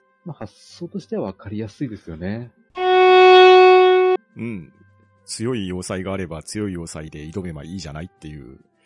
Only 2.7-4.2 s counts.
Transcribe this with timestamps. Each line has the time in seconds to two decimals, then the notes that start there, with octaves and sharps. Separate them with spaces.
2.81 F#4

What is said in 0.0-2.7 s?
まあ、発想としてはわかりやすいですよね。